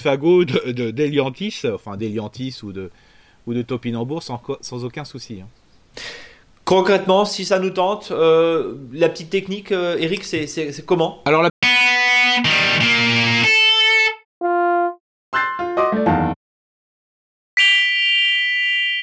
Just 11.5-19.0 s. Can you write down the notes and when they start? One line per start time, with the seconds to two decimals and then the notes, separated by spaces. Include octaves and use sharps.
11.63 B3
12.45 D#3 G3
12.81 A#2 A#3
13.44 A4
14.42 F4
15.33 C6 E6 F#6 G6 A6 C7
15.59 F4
15.77 F#4 D#5 C6 D6 D#6
15.92 A3 D5
16.06 F#1 E2 D#3 F5 A5
17.57 B6 D7 F7 G7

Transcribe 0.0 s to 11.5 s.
fagots d'Eliantis, de, enfin d'Eliantis ou de, ou de topinambour sans, sans aucun souci. Concrètement, si ça nous tente, la petite technique, Eric, c'est comment? Alors la